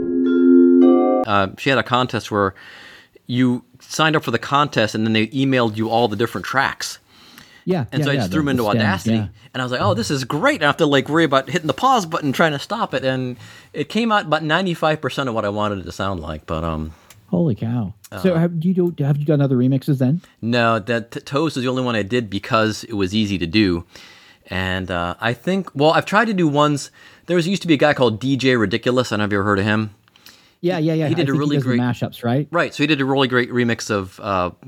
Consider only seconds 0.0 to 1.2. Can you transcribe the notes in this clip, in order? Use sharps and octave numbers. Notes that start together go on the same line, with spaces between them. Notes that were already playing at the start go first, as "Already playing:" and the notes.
Already playing: C4 F4 G#4
C4 F4 A4
D4 G4 C5 D#5 F#5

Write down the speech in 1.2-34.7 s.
Uh, she had a contest where you signed up for the contest, and then they emailed you all the different tracks. yeah, And yeah, so I just threw them into Audacity, yeah. and I was like, "Oh, this is great!" I have to like worry about hitting the pause button trying to stop it, and it came out about ninety five percent of what I wanted it to sound like. But um, Holy cow! Uh, so have you do have you done other remixes then? no, that t- Toes is the only one I did because it was easy to do, And uh, I think, well, I've tried to do ones. There was used to be a guy called DJ Ridiculous. I don't know if you ever heard of him. Yeah, yeah, yeah. He did I a really great- mashups, right? Right. So he did a really great remix of uh,